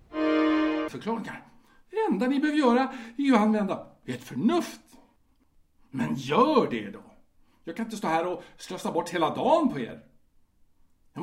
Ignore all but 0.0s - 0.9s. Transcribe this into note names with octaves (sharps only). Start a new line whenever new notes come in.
D#4 F4 G#4 A#4 D5 C6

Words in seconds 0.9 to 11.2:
förklaringar. Det enda ni behöver göra är ju att använda ert förnuft. Men gör det då! Jag kan inte stå här och slösa bort hela dagen på er. Jag